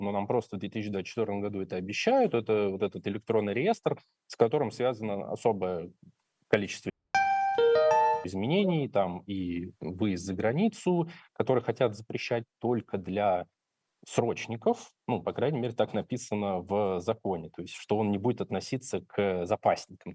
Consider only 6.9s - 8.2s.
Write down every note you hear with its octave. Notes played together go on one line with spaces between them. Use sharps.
G5
A#4
D#5
A5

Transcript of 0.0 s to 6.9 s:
но нам просто в 2024 году это обещают, это вот этот электронный реестр, с которым связано особое количество